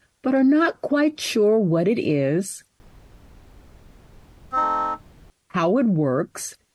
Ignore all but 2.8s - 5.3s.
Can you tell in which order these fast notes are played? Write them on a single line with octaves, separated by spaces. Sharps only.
C4 D#4 A3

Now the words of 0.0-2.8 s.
but are not quite sure what it is,